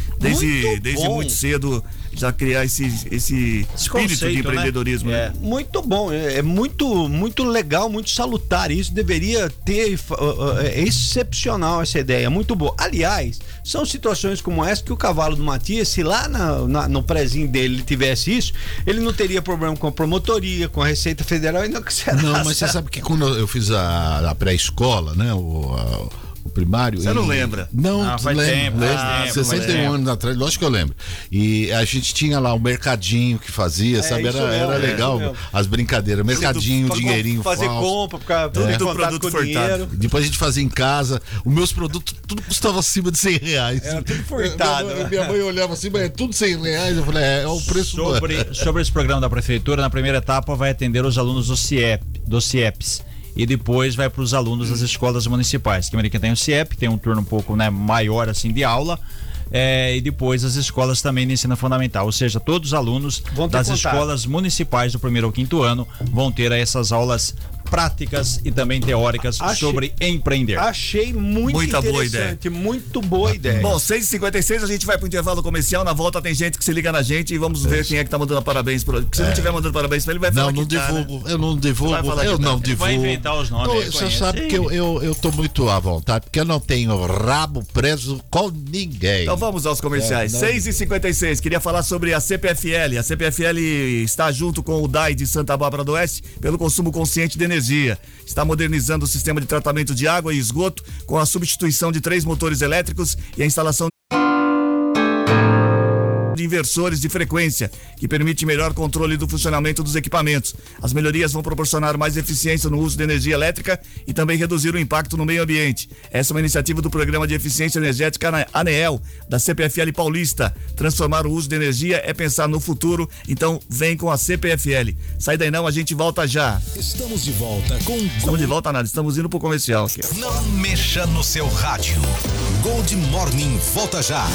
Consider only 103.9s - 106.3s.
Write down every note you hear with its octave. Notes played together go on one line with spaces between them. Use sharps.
B3 D4 F4
A3 G4 G#5
A2 C3 F3 A#3 G#5